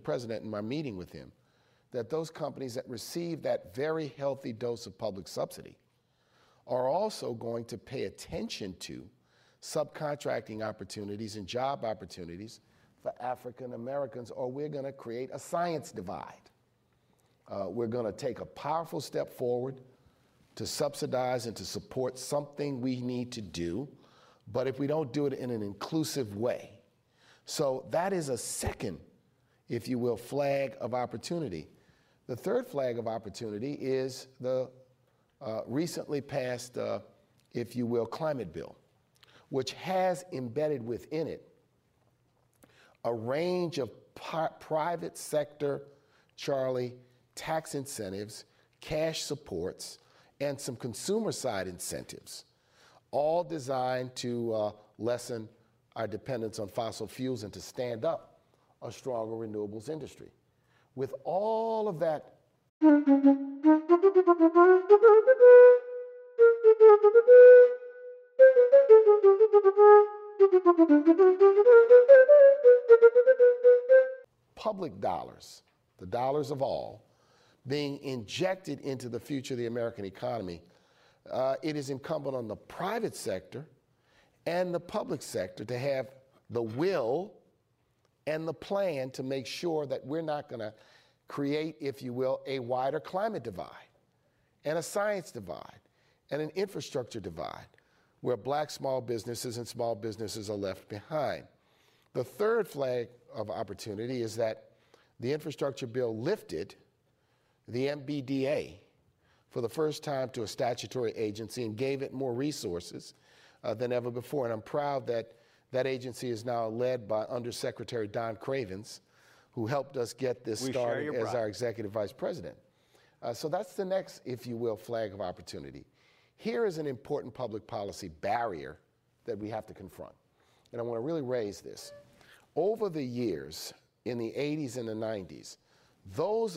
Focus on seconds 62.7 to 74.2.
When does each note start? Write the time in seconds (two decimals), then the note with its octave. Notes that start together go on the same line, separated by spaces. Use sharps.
62.82 D#4
62.89 D4
63.06 C#4
63.23 C#4
63.64 D#4
63.89 F4
64.02 G4
64.15 F#4
64.26 F4
64.39 E4
64.54 F4
64.65 F#4
64.90 G#4
65.02 A#4
65.08 G#4
65.14 A4
65.27 C5
65.40 B4
66.39 A#4
66.64 A4
66.80 A4
66.89 G#4
67.02 G#4
67.14 A#4
67.27 B4
68.39 C5
68.56 B4
68.72 C#5
68.89 A4
69.06 G#4
69.23 G4
69.39 A4
69.52 G#4
69.64 G4
69.76 G#4
70.40 G4
70.52 F#4
70.65 F4
70.77 E4
70.89 D4
71.06 E4
71.18 G4
71.23 F#4
71.40 G4
71.56 G#4
71.65 B4
71.72 A#4
71.89 B4
72.09 C#5
72.15 C5
72.28 D5
72.40 C#5
72.64 B4
72.89 A#4
73.02 A#4
73.15 B4
73.26 C5
73.39 B4
73.64 B4
73.89 C5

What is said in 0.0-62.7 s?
president in my meeting with him, that those companies that receive that very healthy dose of public subsidy are also going to pay attention to subcontracting opportunities and job opportunities for African Americans, or we're going to create a science divide. Uh, we're going to take a powerful step forward to subsidize and to support something we need to do, but if we don't do it in an inclusive way. So that is a second, if you will, flag of opportunity. The third flag of opportunity is the uh, recently passed, uh, if you will, climate bill, which has embedded within it a range of private sector, Charlie, tax incentives, cash supports, and some consumer side incentives, all designed to uh, lessen our dependence on fossil fuels and to stand up a stronger renewables industry. With all of that